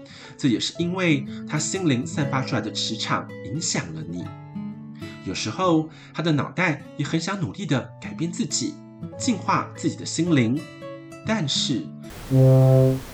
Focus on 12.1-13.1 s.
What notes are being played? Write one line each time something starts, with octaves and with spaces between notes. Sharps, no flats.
C3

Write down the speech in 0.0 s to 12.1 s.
这也是因为他心灵散发出来的磁场影响了你。有时候他的脑袋也很想努力的改变自己，净化自己的心灵，但是